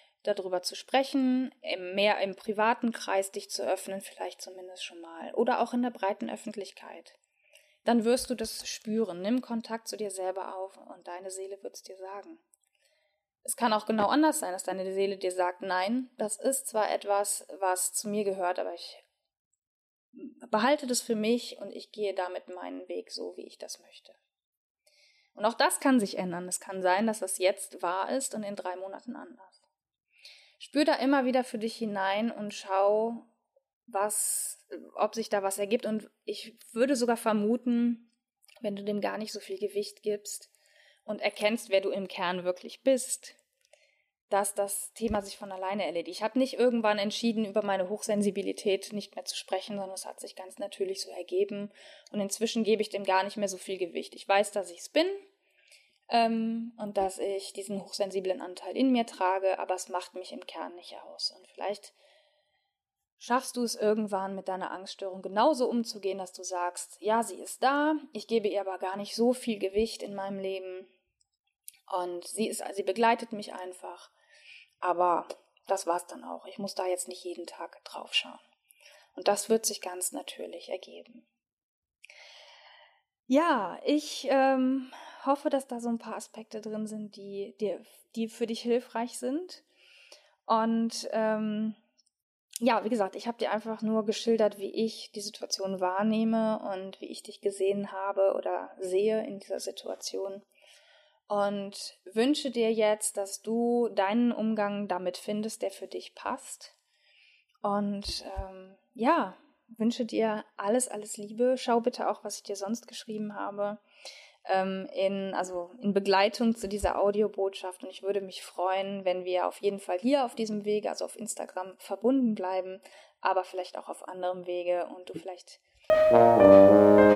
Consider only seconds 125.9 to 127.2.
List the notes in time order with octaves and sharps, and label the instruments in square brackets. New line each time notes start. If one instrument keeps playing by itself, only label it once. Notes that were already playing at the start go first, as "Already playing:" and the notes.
Already playing: [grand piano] D#5
[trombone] A#2
[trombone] G2 [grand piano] D5
[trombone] G#2
[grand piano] C5